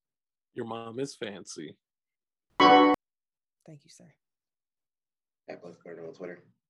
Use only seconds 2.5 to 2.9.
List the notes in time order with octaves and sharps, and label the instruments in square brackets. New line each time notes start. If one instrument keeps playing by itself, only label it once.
[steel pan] D4 F#4 B4 B5 C#6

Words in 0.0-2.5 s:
Your mom is fancy.